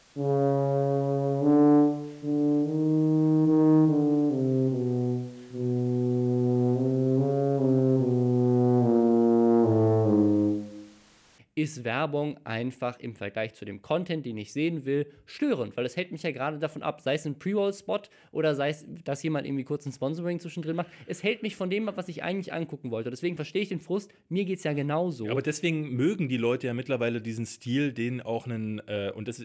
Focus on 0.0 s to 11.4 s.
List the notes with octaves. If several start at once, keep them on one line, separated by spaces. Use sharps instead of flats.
C#3
D3
D3
D#3
D#3
D3
C3
B2
B2
C3
C#3
C3
B2
A#2
A2
G#2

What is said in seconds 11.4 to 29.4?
ist Werbung einfach im Vergleich zu dem Content, den ich sehen will, störend, weil es hält mich ja gerade davon ab, sei es ein Pre-Roll-Spot oder sei es, dass jemand irgendwie kurz ein Sponsoring zwischendrin macht. Es hält mich von dem ab, was ich eigentlich angucken wollte. Deswegen verstehe ich den Frust. Mir geht es ja genauso. Aber deswegen mögen die Leute ja mittlerweile diesen Stil, den auch einen, äh, und das,